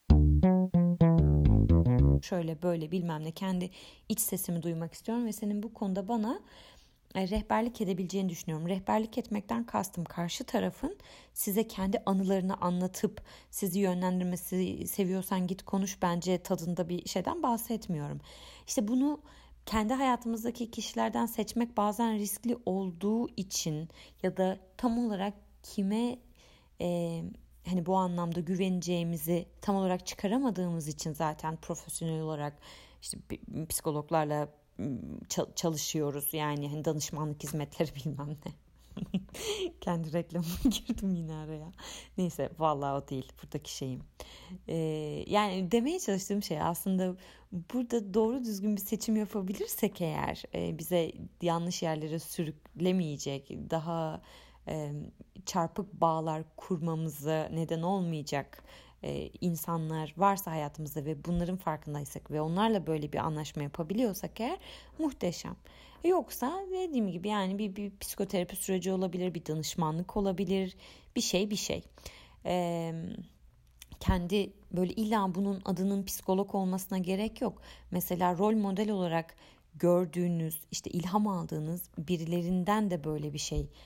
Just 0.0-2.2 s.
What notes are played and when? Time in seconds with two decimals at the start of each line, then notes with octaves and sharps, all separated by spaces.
0.10 D2
0.43 F#3
0.74 F3
1.01 E3
1.18 D2
1.45 G#1
1.69 E2
1.85 B2
1.99 C#2